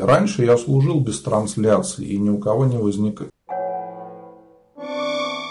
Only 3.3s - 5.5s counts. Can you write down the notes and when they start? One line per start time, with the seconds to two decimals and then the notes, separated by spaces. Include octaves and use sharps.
3.49 A2 F3 B4 C#5 F#5 G#5
4.78 E3 B3 C4 D4 C#6 D6